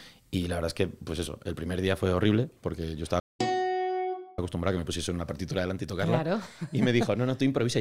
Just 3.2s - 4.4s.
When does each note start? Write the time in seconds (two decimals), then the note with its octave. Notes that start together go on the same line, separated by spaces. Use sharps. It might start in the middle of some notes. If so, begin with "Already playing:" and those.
3.40 F#4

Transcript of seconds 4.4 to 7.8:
acostumbrado a que me pusiese una partitura delante y tocarla. Claro. Y me dijo, no, no, tú improvisa.